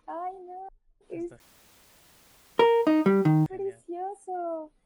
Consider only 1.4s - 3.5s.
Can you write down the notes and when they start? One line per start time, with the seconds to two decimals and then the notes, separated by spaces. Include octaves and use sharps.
2.59 A#4
2.87 D#4
3.06 G3
3.25 D#3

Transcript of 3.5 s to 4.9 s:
precioso.